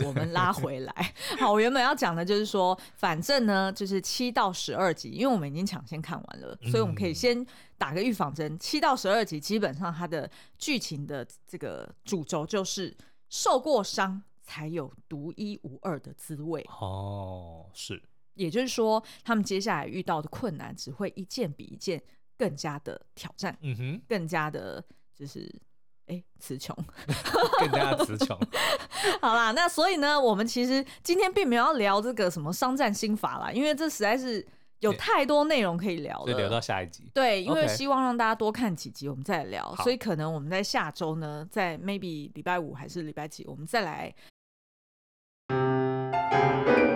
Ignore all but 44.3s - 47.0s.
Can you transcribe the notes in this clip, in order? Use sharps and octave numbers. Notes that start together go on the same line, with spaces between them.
C3
F5 A5
F#1 C3 G#4 G5
A#3 B3 C#4 D#4 G4 B4
D7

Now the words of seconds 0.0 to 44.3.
我们拉回来。好，我原本要讲的就是说，反正呢，就是七到十二集，因为我们已经抢先看完了，所以我们可以先打个预防针。七到十二集基本上它的剧情的这个主轴就是受过伤。才有独一无二的滋味。哦，是，也就是说，他们接下来遇到的困难只会一件比一件更加的挑战，嗯哼，更加的就是哎词穷，更加的词穷。好啦，那所以呢，我们其实今天并没有要聊这个什么商战心法啦，因为这实在是有太多内容可以聊了，所以留到下一集。对，因为希望让大家多看几集，我们再来聊。好所以可能我们在下周呢，在 maybe 礼拜五还是礼拜几，我们再来